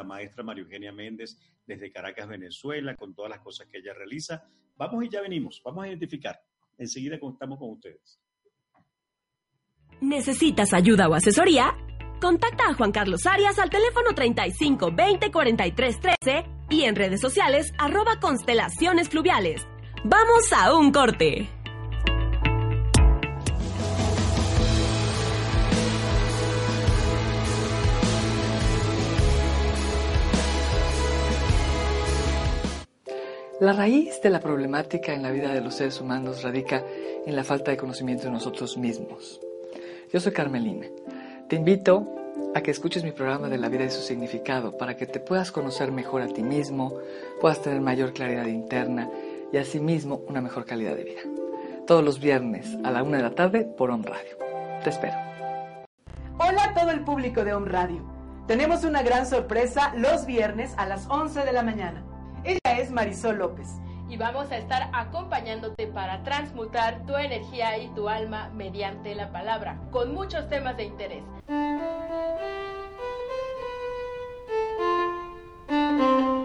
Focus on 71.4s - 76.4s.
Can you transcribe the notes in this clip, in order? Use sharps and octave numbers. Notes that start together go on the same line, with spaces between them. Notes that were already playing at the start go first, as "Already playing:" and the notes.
D4
E4
E4
G4
B4
C5
B4
A4
F4
D4
C4